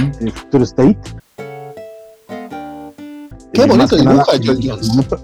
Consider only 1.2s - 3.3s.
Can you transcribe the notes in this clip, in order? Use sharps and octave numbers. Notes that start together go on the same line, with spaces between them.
C#3 A4 C#5 F#5
E5
G#3 B3 A4 D#5 F5
D#2 D4 A#4 G5
D4